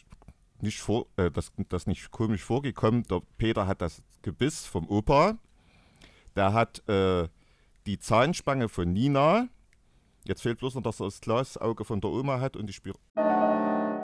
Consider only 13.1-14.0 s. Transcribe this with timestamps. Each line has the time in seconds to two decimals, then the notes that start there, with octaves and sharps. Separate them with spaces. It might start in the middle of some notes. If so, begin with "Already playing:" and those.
13.17 C3 D#3 F#3 A3 D4 D#5
13.30 F#5
13.41 D#5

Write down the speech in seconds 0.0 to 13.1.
nicht vor, äh, das, das nicht komisch vorgekommen? Der Peter hat das Gebiss vom Opa. Der hat äh, die Zahnspange von Nina. Jetzt fehlt bloß noch, dass er das Glasauge von der Oma hat und die Spir